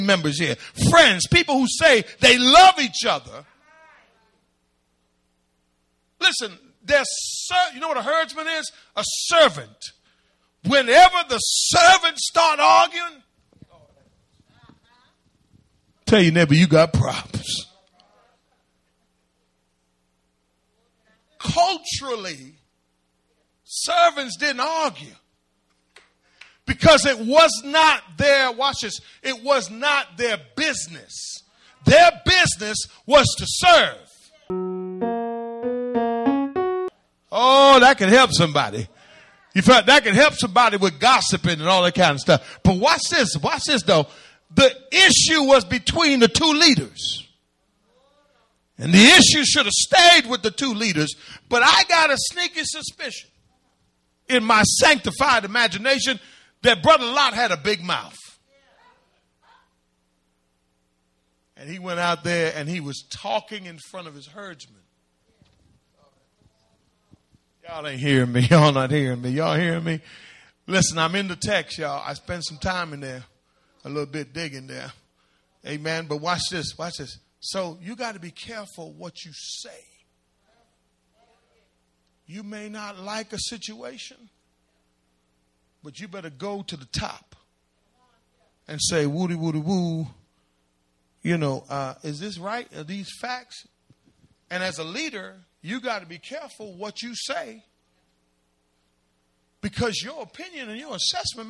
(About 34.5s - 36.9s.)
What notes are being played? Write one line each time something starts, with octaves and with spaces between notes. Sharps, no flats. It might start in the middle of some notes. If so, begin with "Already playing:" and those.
Already playing: F#3
A#3
B3
A#3
C#4
F#4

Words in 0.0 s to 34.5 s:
members here, friends, people who say they love each other. Listen, there's, you know what a herdsman is? A servant. Whenever the servants start arguing, tell your neighbor you got problems. Culturally, servants didn't argue because it was not their, watch this, it was not their business. Their business was to serve.